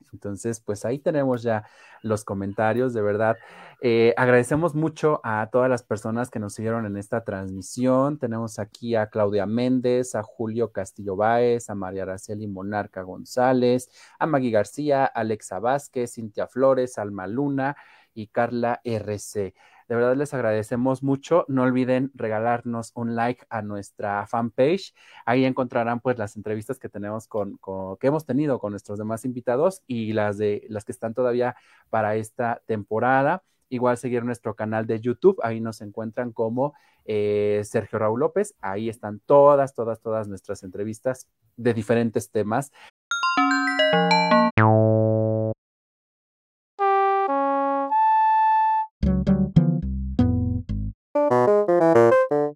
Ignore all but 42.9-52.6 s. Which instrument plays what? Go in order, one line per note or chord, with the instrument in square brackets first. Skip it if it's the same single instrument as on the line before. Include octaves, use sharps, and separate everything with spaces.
[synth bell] F6
C6
C#4
G6
B6
D#5
F3
A5
A#3
[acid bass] A2
[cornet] G4
C#4
A5
[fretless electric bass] C#2 F#3
D2 F#3 G3
D3 E3 F3 B3
C2
F1 F2 A2 B3
G#1
[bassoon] D4
B2
G#3
F3
E3
A#2
C5
D3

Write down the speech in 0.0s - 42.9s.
Entonces, pues ahí tenemos ya los comentarios, de verdad. Eh, agradecemos mucho a todas las personas que nos siguieron en esta transmisión. Tenemos aquí a Claudia Méndez, a Julio Castillo Báez, a María Araceli Monarca González, a Maggie García, Alexa Vázquez, Cintia Flores, Alma Luna y Carla RC. De verdad les agradecemos mucho. No olviden regalarnos un like a nuestra fanpage. Ahí encontrarán pues las entrevistas que tenemos con, que hemos tenido con nuestros demás invitados y las de las que están todavía para esta temporada. Igual seguir nuestro canal de YouTube, ahí nos encuentran como eh, Sergio Raúl López, ahí están todas, todas, todas nuestras entrevistas de diferentes temas.